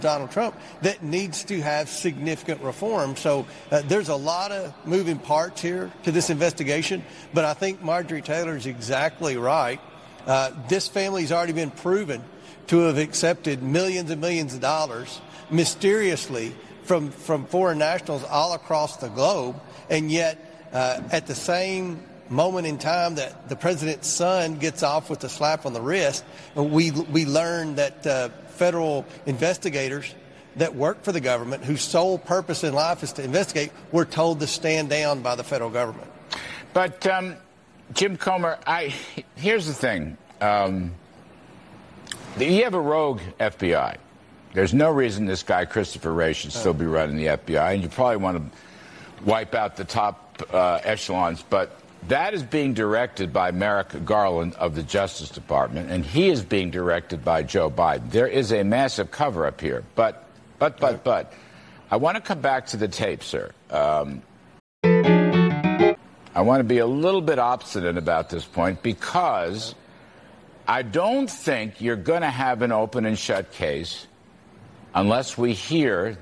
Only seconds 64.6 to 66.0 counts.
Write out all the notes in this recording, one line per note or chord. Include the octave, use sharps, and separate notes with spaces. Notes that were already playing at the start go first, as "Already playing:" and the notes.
F3 A4 B4
F3 D4 D#4 G#4 C#5
F3 F#4 A4
D3
F#3 D#4
F4 G4 G#4 C5 D#5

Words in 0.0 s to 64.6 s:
Donald Trump, that needs to have significant reform. So uh, there's a lot of moving parts here to this investigation, but I think Marjorie Taylor is exactly right. Uh, this family has already been proven to have accepted millions and millions of dollars mysteriously from, from foreign nationals all across the globe, and yet uh, at the same moment in time that the president's son gets off with a slap on the wrist, we we learn that uh, federal investigators that work for the government, whose sole purpose in life is to investigate, were told to stand down by the federal government. But um, Jim Comer, I here's the thing: um, you have a rogue FBI. There's no reason this guy Christopher Wray should still be running the FBI, and you probably want to wipe out the top uh, echelons, but. That is being directed by Merrick Garland of the Justice Department, and he is being directed by Joe Biden. There is a massive cover up here. But, but, but, but, I want to come back to the tape, sir. Um,